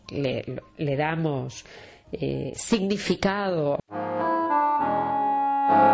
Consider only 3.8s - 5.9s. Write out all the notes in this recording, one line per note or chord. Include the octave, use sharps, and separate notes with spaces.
G#2 F3 A#3
E4
D4
E2 B2 G#3 C#4
G#2 F3 A3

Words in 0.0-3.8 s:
le, damos eh, significado